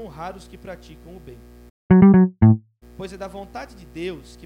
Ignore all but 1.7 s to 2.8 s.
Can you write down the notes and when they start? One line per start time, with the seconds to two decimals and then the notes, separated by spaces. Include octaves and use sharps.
1.91 F#3
2.02 G3
2.14 F#3
2.42 A2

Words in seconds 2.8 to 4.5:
Pois é da vontade de Deus que,